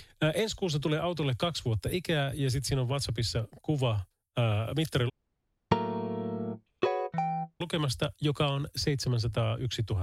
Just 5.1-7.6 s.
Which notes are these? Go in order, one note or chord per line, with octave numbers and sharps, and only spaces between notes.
A2 F#3 A3 A#3 A#5
F#4 G#4 B4 C#5 F#5
E3 G5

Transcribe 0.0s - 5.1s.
Äh, ensi kuussa tulee autolle kaksi vuotta ikää ja sitten siinä on WhatsAppissa kuva ää, mittarin